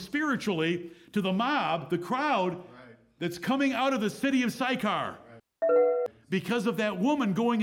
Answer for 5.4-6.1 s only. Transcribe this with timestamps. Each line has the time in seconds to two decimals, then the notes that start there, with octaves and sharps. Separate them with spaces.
5.62 E5
5.69 B4
5.76 F#5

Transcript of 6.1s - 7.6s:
because of that woman going